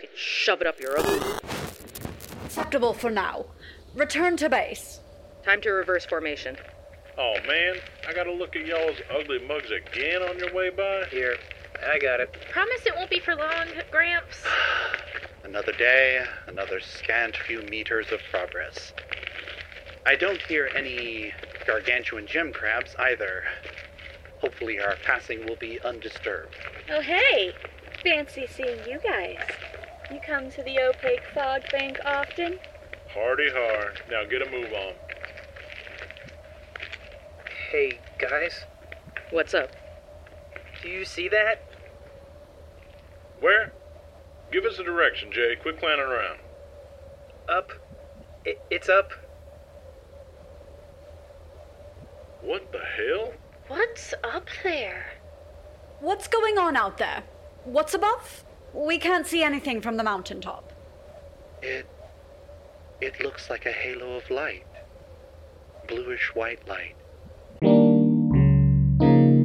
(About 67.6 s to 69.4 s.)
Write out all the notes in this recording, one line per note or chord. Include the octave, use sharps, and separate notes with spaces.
D#3 G3 A#3 D4
C#2 C#3 F#3
C#3 F3 A#3 D#4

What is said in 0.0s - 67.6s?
can shove it up your own. Acceptable for now. Return to base. Time to reverse formation. Oh man, I gotta look at y'all's ugly mugs again on your way by? Here, I got it. Promise it won't be for long, Gramps. Another day, another scant few meters of progress. I don't hear any gargantuan gem crabs either. Hopefully, our passing will be undisturbed. Oh, hey! Fancy seeing you guys. You come to the opaque fog bank often? Hardy har. Now get a move on. Hey, guys, What's up? do you see that? Where? Give us a direction, Jay. Quit clowning around. Up. I- it's up. What the hell? What's up there? What's going on out there? What's above? We can't see anything from the mountaintop. It. It looks like a halo of light. Bluish white light.